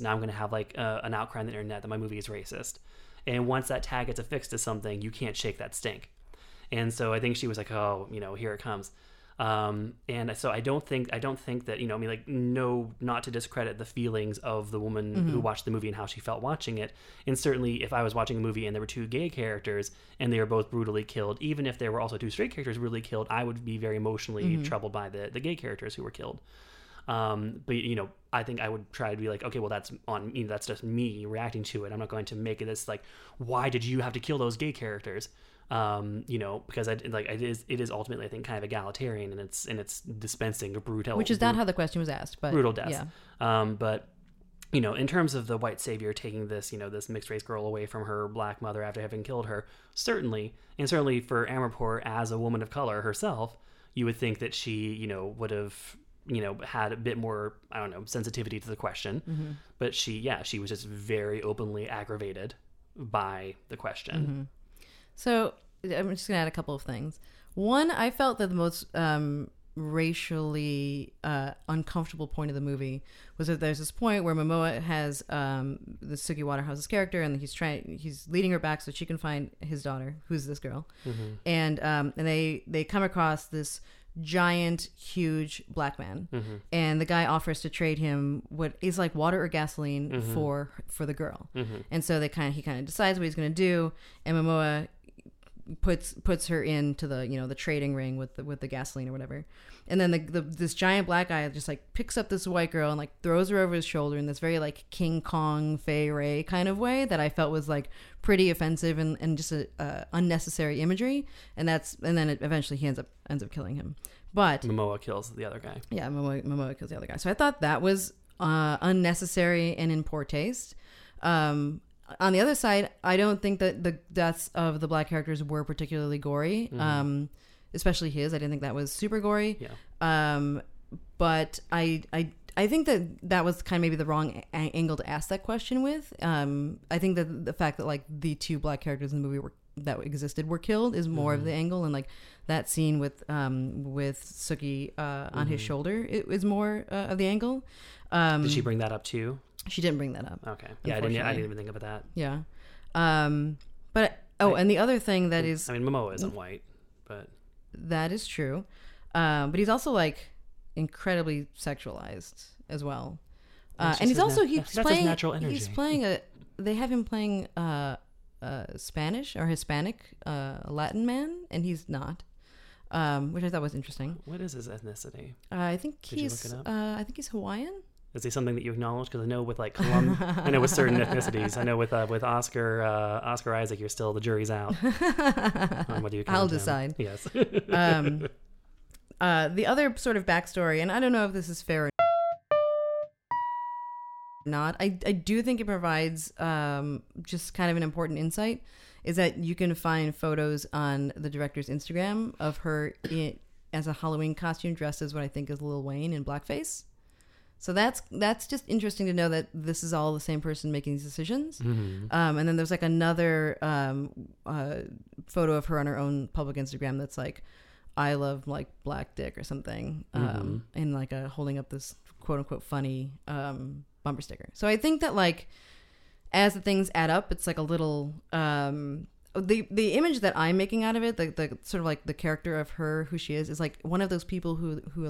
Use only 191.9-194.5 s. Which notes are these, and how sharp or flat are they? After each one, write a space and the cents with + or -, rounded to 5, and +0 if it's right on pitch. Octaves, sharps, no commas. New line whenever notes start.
F5 -45
D5 +25
B5 -35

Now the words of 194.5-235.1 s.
not. I, I do think it provides um, just kind of an important insight. Is that you can find photos on the director's Instagram of her in, as a Halloween costume dressed as what I think is Lil Wayne in blackface. So that's that's just interesting to know that this is all the same person making these decisions. Mhm. Um, and then there's like another um, uh, photo of her on her own public Instagram that's like, "I love like black dick" or something, um, and like a holding up this quote unquote funny um, bumper sticker. So I think that like as the things add up, it's like a little um, the the image that I'm making out of it, the, the sort of like the character of her, who she is, is like one of those people who who are